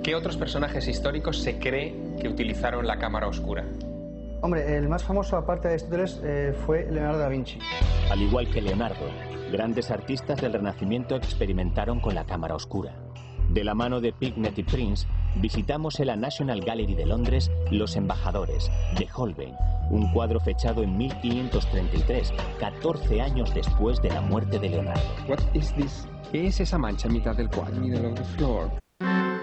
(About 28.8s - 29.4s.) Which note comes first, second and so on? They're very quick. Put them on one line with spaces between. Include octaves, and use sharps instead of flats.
F#3 C4 A4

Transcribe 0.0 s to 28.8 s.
¿Qué otros personajes históricos se cree que utilizaron la cámara oscura? Hombre, el más famoso aparte de Aristóteles eh, fue Leonardo da Vinci. Al igual que Leonardo, grandes artistas del Renacimiento experimentaron con la cámara oscura. De la mano de Pignet y Prince, visitamos en la National Gallery de Londres Los Embajadores, de Holbein, un cuadro fechado en 1533, 14 años después de la muerte de Leonardo. What is this? ¿Qué es esa mancha a mitad del cuadro?